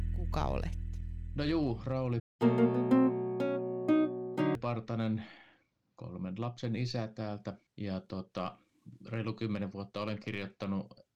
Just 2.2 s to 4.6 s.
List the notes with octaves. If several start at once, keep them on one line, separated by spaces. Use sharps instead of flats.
B2 F#3 A3 A#3
A#3
B3
C4
C#4
D#4
D3 F#3 D#4